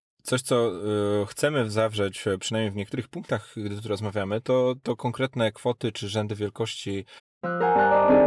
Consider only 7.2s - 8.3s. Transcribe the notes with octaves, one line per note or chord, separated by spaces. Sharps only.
F3 E6 F#6
A#4 C5 F#5 G#5
G2 D4 A5 A#5 F#6
D5 D#5
D#3 C4 D4 D#4 G#4 A4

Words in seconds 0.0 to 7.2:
Coś, co y, chcemy zawrzeć, e, przynajmniej w niektórych punktach, gdy tu rozmawiamy, to, to konkretne kwoty czy rzędy wielkości,